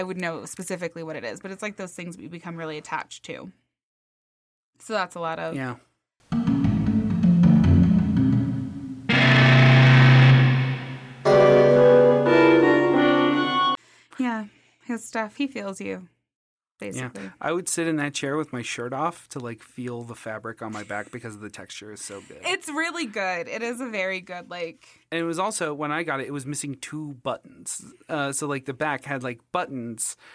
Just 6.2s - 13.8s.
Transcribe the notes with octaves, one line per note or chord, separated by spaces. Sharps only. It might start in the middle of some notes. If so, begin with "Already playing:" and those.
A#3
C#3
G#1
A3
F3
F3
D2
F2
G#3
D3
C3
C#3
C3 A#3
C#2 G3 B3 F#4 G4 C6
B3 G#4 B4
E4 F4 G#4 A#4 B4 A5
D4 F#4 A#5
C4 D4 F#4
F#5 C#6